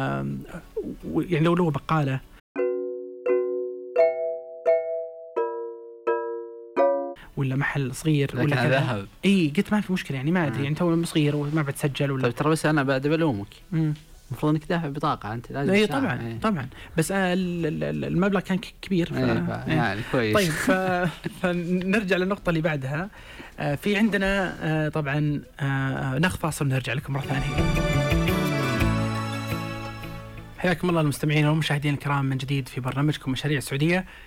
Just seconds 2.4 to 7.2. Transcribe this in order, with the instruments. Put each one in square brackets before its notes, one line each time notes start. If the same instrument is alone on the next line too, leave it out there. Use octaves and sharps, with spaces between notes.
[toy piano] C#4 F#4 B4
C#4 F#4 B4
B4 E5 G5
B4 E5 G5
F4 A#4 D5
F4 A#4 D5
C#4 F4 G#4 C#5 F5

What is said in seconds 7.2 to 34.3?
ولا محل صغير ولا كذا ذهب إي قلت ما في مشكلة يعني ما أدري مم. يعني تو صغير وما بتسجل ولا طيب ترى بس أنا بعد بلومك. المفروض إنك دافع بطاقة أنت لازم إي. طبعا إيه. طبعا بس آه، ال- ال- ال- المبلغ كان كبير ف... إيه، ف-. يعني كويس طيب ف... فنرجع للنقطة اللي بعدها آه، في عندنا آه، طبعا آه، ناخذ فاصل ونرجع لكم مرة ثانية حياكم الله المستمعين والمشاهدين الكرام من جديد في برنامجكم مشاريع السعودية.